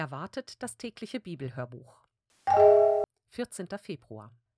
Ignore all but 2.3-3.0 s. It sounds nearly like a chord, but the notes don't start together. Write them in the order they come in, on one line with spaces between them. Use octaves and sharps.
G5 G#5 D#5 G#4 E5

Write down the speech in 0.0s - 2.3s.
Erwartet das tägliche Bibelhörbuch.